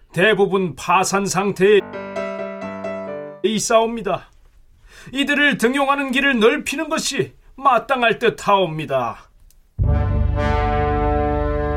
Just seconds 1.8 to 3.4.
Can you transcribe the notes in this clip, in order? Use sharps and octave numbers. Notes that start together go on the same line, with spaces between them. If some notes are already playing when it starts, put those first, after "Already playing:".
Already playing: G1
G3
G3 E5
G3 E5
G2 E5
G3 E5
D3 D5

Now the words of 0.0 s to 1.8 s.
대부분 파산 상태에